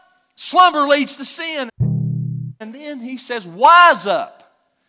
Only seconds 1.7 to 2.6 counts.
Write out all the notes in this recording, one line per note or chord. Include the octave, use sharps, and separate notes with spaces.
B2 D#3 G3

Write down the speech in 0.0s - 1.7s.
Slumber leads to sin.